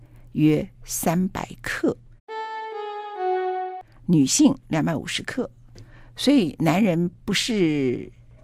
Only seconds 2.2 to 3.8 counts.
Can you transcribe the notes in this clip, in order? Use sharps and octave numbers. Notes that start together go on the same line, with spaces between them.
A4
G#4
F#4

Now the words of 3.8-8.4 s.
女性两百五十克。所以男人不是。